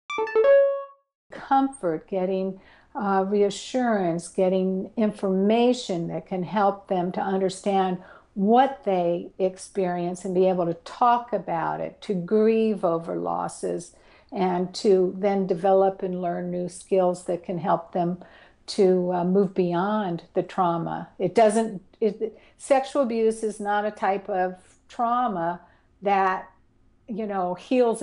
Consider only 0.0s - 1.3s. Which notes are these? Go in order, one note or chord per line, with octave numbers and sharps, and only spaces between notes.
D6
A4
A5
A4
C#5